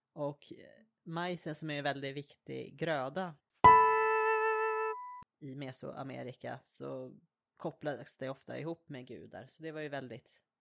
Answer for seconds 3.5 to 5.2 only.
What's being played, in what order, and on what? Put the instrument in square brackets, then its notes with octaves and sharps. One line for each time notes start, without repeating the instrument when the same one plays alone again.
[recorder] A4 [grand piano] B5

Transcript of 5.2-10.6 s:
i Mesoamerika så kopplas det ofta ihop med gudar. Så det var ju väldigt